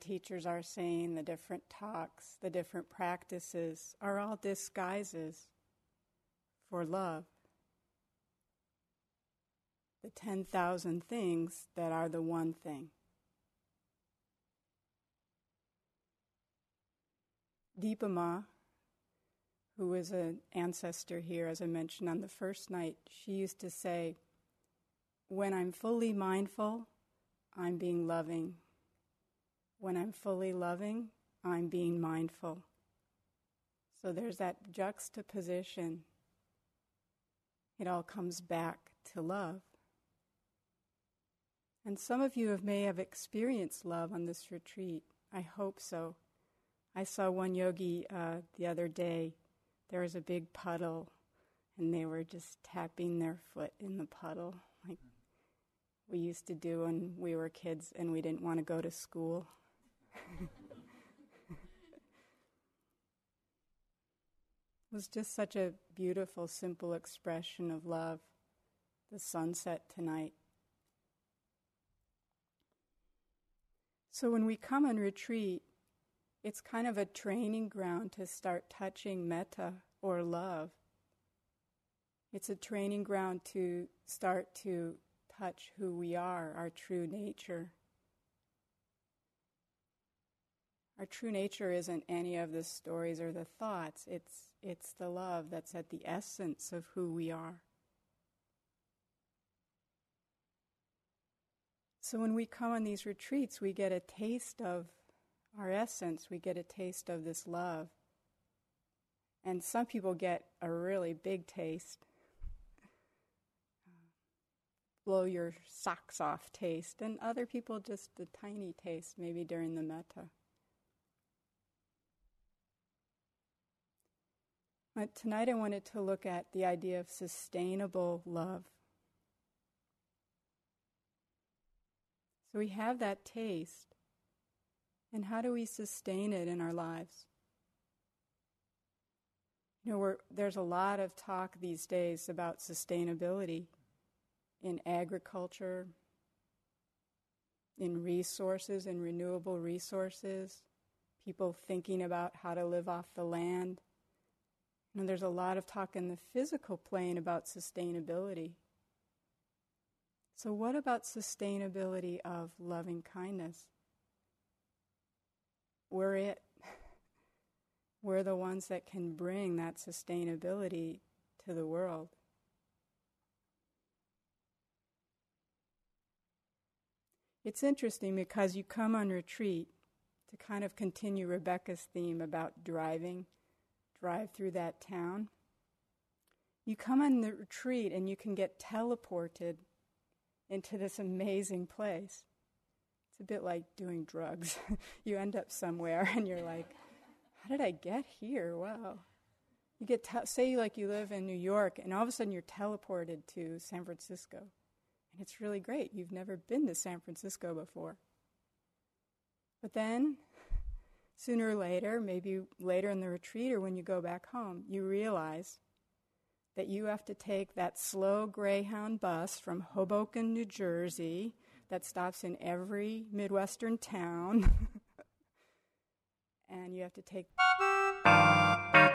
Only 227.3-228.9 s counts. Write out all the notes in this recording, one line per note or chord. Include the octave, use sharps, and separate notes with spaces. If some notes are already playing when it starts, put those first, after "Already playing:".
F#5 C#6 F6
G4 E6
G2 D#3 F3 F5 D6
D#3 G3 D#4 C#5 F5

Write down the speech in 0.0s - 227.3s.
teachers are saying, the different talks, the different practices, are all disguises for love. The 10,000 things that are the one thing. Dipa Ma, who was an ancestor here, as I mentioned on the first night, she used to say, When I'm fully mindful, I'm being loving. When I'm fully loving, I'm being mindful. So there's that juxtaposition. It all comes back to love. And some of you may have experienced love on this retreat. I hope so. I saw one yogi uh, the other day. There was a big puddle, and they were just tapping their foot in the puddle, like we used to do when we were kids and we didn't want to go to school. It was just such a beautiful, simple expression of love, the sunset tonight. So when we come on retreat, it's kind of a training ground to start touching metta or love. It's a training ground to start to touch who we are, our true nature. Our true nature isn't any of the stories or the thoughts, it's, it's the love that's at the essence of who we are. So when we come on these retreats, we get a taste of our essence, we get a taste of this love. And some people get a really big taste, blow your socks off taste, and other people just a tiny taste, maybe during the metta. Uh, tonight I wanted to look at the idea of sustainable love. So we have that taste, and how do we sustain it in our lives? You know, there's a lot of talk these days about sustainability in agriculture, in resources and renewable resources, people thinking about how to live off the land. Know, there's a lot of talk in the physical plane about sustainability. So, what about sustainability of loving kindness? We're it. We're the ones that can bring that sustainability to the world. It's interesting because you come on retreat to kind of continue Rebecca's theme about driving, drive through that town. You come on the retreat and you can get teleported into this amazing place. It's a bit like doing drugs. you end up somewhere and you're like, how did I get here? Wow. You get te- say like you live in New York and all of a sudden you're teleported to San Francisco. And it's really great. You've never been to San Francisco before. But then sooner or later, maybe later in the retreat or when you go back home, you realize that you have to take that slow Greyhound bus from Hoboken, New Jersey, that stops in every Midwestern town. and you have to take